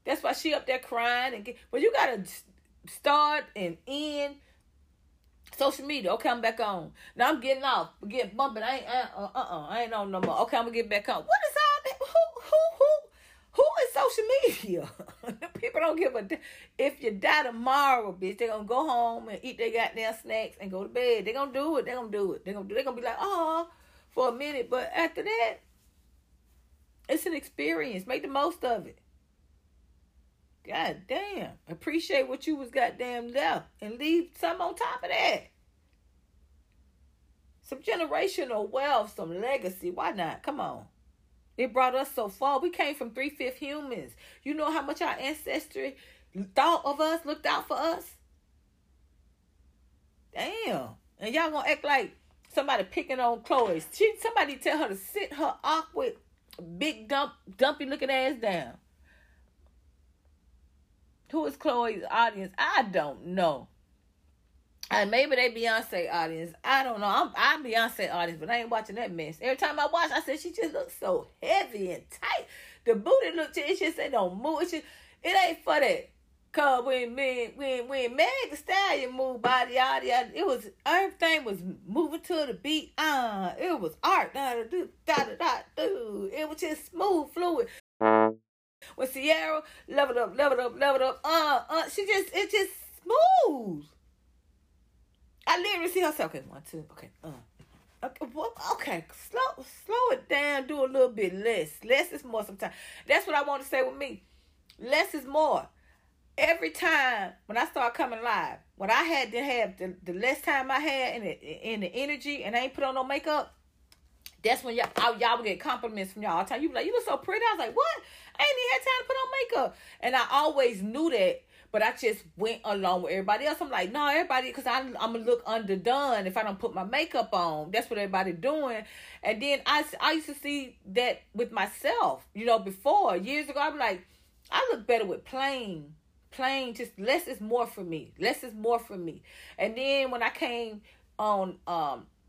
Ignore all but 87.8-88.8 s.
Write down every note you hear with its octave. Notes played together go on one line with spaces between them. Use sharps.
A2